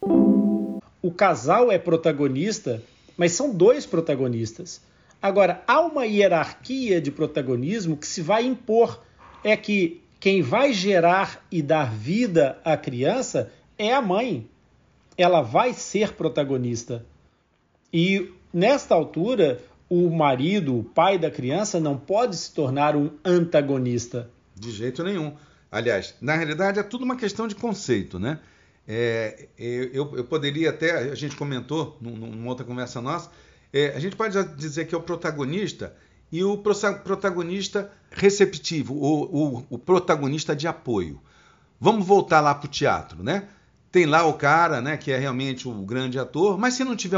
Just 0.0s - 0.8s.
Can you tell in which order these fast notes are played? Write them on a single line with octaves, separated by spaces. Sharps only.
G4 G3 E4 C4 G#3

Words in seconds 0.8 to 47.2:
o casal é protagonista, mas são dois protagonistas. Agora, há uma hierarquia de protagonismo que se vai impor. É que quem vai gerar e dar vida à criança é a mãe. Ela vai ser protagonista. E nesta altura, o marido, o pai da criança, não pode se tornar um antagonista. De jeito nenhum. Aliás, na realidade é tudo uma questão de conceito, né? É, eu, eu, poderia até, a gente comentou numa outra conversa nossa, é, a gente pode dizer que é o protagonista e o protagonista receptivo, o, o, o protagonista de apoio. Vamos voltar lá para o teatro, né? Tem lá o cara, né, que é realmente o grande ator, mas se não tiver